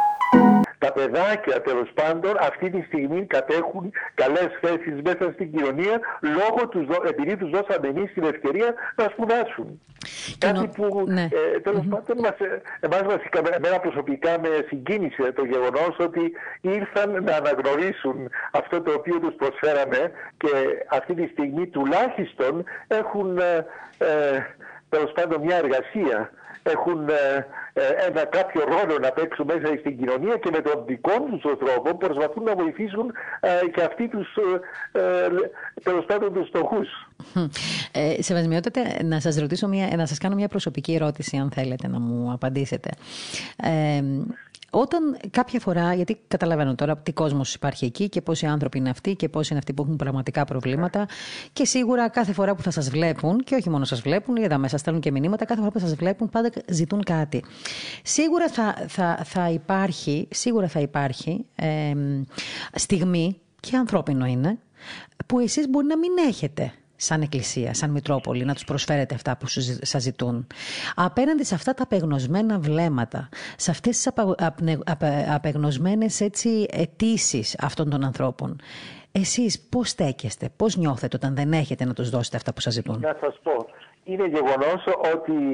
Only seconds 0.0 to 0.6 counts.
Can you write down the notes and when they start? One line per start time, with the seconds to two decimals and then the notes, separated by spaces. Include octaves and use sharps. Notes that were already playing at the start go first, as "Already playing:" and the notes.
Already playing: G#5
0.21 B5
0.32 E3 G#3 B3 F#5 A#5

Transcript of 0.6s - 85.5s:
τα παιδάκια, τέλος πάντων, αυτή τη στιγμή κατέχουν καλές θέσεις μέσα στην κοινωνία, λόγω τους, επειδή τους δώσαμε εμείς την ευκαιρία να σπουδάσουν. Κάτι που ναι. ε, τέλος πάντων μας, ε, εμάς βασικά, εμένα προσωπικά με συγκίνησε το γεγονός ότι ήρθαν να αναγνωρίσουν αυτό το οποίο τους προσφέραμε και αυτή τη στιγμή τουλάχιστον έχουν ε, ε τέλος πάντων μια εργασία έχουν ε, ε, ένα κάποιο ρόλο να παίξουν μέσα στην κοινωνία και με τον δικό τους τρόπο προσπαθούν να βοηθήσουν ε, και αυτοί τους τέλο πάντων τους στοχούς. Ε, Σεβασμιότατε, να σας ρωτήσω μια, να σας κάνω μια προσωπική ερώτηση αν θέλετε να μου απαντήσετε. Ε, όταν κάποια φορά, γιατί καταλαβαίνω τώρα τι κόσμος υπάρχει εκεί και πόσοι άνθρωποι είναι αυτοί και πόσοι είναι αυτοί που έχουν πραγματικά προβλήματα. Και σίγουρα κάθε φορά που θα σας βλέπουν, και όχι μόνο σας βλέπουν, είδαμε, μέσα στέλνουν και μηνύματα, κάθε φορά που σας βλέπουν πάντα ζητούν κάτι. Σίγουρα θα, θα, θα υπάρχει, σίγουρα θα υπάρχει ε, στιγμή, και ανθρώπινο είναι, που εσείς μπορεί να μην έχετε σαν εκκλησία, σαν Μητρόπολη, να τους προσφέρετε αυτά που σας ζητούν. Απέναντι σε αυτά τα απεγνωσμένα βλέμματα, σε αυτές τις απεγνωσμένες έτσι αιτήσεις αυτών των ανθρώπων, εσείς πώς στέκεστε, πώς νιώθετε όταν δεν έχετε να τους δώσετε αυτά που σας ζητούν; Να σας πω, είναι γεγονός ότι